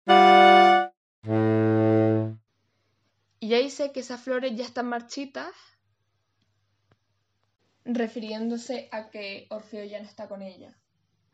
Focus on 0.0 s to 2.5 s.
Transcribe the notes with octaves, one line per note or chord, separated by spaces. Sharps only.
G3 F4 D5 F#5
A2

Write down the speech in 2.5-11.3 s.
Y ella dice que esas flores ya están marchitas, refiriéndose a que Orfeo ya no está con ella.